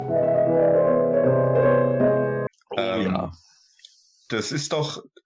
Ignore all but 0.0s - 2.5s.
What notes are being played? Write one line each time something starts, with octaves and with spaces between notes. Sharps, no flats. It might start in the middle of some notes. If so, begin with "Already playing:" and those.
Already playing: C3 G#3 F#5
E3 E5
D#5
E5
D#5
E3
D#5
D5
C5
B3 C#5
C#5
C3 C5
C5
B3 C#5
G#3 D#5